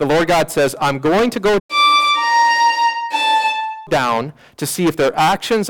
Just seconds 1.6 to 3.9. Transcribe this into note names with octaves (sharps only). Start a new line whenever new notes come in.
D6
A#5
A5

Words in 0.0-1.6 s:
Lord God says, I'm going to go